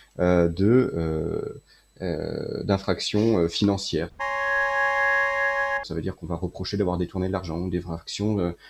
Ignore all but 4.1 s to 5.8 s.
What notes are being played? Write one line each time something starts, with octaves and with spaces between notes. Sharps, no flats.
C#5 G#5 A#5 C6